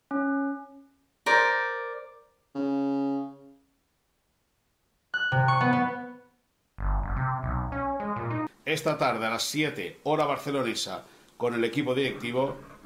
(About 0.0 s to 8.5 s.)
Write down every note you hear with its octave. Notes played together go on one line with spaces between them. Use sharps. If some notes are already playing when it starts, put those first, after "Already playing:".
C#4
A#4 C5 D5
C#3
F#6
C3
C#6
B3
B3
G1
F#1
C3
B1
C#4
G#3
A#2
D#4